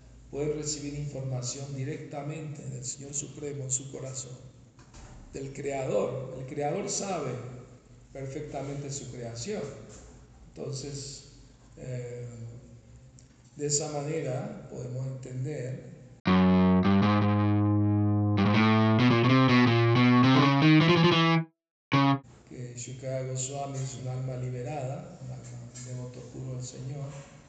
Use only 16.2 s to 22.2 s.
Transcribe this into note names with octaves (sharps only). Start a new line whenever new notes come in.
F#2
G2
G#2
G#2
G2
G#2
A2
B2
A#2
B2
C3
B2
A#2
B2
C3
D3
C#3
D#3
E3
F3
E3
F3
E3
C#3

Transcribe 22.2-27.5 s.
que Shukaya Goswami es un alma liberada, un alma devoto puro del Señor,